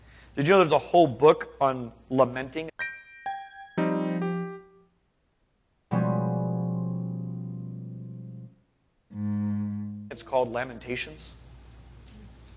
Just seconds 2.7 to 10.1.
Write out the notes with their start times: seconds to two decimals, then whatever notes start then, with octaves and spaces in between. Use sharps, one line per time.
2.79 G6 A#6 D7
3.26 G5 G#6
3.77 F3 G3 C4 D#4
4.22 G4
5.91 B2 F3 G3 G#3 B3 C#4
9.13 G#2